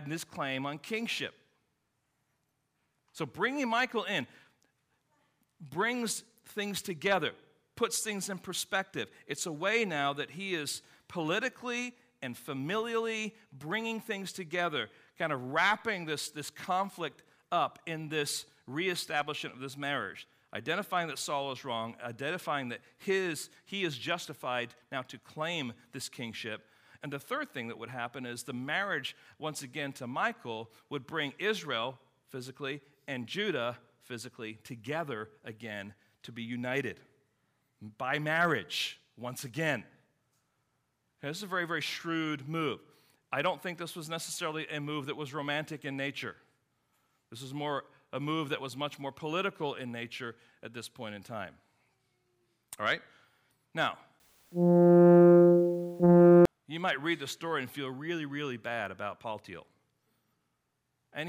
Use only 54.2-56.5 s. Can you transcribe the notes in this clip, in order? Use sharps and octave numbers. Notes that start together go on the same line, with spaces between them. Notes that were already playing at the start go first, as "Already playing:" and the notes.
F3
F3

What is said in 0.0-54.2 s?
in his claim on kingship. So bringing Michal in brings things together, puts things in perspective. It's a way now that he is politically and familially bringing things together, kind of wrapping this, this conflict up in this reestablishment of this marriage. Identifying that Saul is wrong, identifying that his, he is justified now to claim this kingship, and the third thing that would happen is the marriage, once again, to Michal would bring Israel physically and Judah physically together again to be united by marriage once again. Okay, this is a very, very shrewd move. I don't think this was necessarily a move that was romantic in nature. This was more a move that was much more political in nature at this point in time. All right? Now,